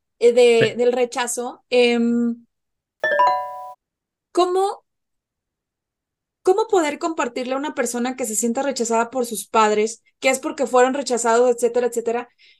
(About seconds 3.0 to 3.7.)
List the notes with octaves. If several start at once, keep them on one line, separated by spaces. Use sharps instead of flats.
D#5
D5
B5
F#5